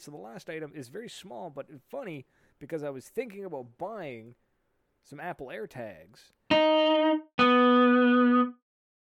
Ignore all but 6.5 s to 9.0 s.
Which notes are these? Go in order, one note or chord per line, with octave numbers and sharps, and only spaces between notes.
D#4
B3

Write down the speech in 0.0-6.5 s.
So the last item is very small, but funny because I was thinking about buying some Apple AirTags,